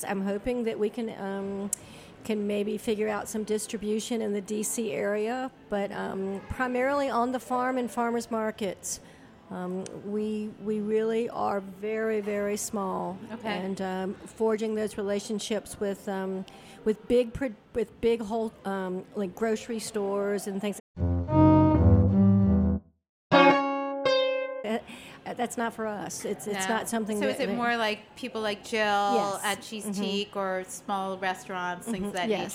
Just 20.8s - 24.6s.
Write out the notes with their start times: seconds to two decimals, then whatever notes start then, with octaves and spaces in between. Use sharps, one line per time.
20.98 F2
21.30 F#1 D#4
21.75 E2 G2
22.10 G#2 G3
22.46 E2
23.32 F3 C#4 D#4
23.50 C#5
24.05 C5